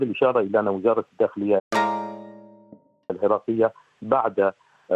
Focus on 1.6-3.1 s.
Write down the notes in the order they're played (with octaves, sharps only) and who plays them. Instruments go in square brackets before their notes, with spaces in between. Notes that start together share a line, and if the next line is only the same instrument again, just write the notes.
[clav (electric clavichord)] A2 G#3 F5 [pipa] D5 A#5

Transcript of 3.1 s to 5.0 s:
العراقية بعد